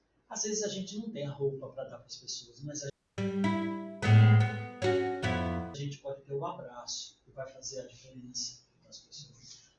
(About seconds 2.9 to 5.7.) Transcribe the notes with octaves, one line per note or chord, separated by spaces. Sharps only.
G3
E4
A2 G#3 B3
B3
C#4 F#4
F2 B3 E4